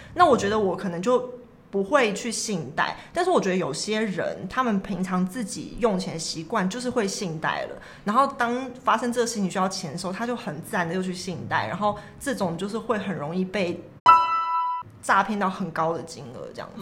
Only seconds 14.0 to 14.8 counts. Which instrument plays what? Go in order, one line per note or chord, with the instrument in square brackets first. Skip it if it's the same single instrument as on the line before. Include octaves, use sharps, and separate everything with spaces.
[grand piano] B5 E6